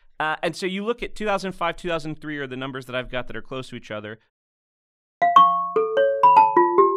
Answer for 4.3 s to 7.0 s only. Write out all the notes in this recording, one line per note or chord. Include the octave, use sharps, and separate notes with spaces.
F5
C#6
A4
C#5
B5
A5
F4
G4